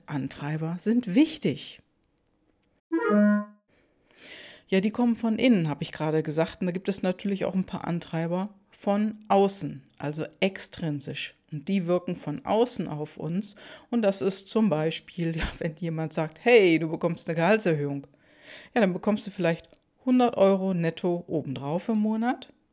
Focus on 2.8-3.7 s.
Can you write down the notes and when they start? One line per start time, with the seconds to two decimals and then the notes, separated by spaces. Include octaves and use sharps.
2.92 E4
2.98 A#4
3.04 G#4
3.11 G#3